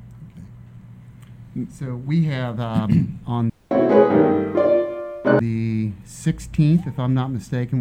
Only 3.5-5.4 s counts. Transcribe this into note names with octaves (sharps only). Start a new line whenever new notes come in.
A3 C4 E4 F#4 C#5
G#3 G#4 B4 C#5
G2 D#3 G3 A3
F4 D5
C3 G#3 D#4 D5 F#6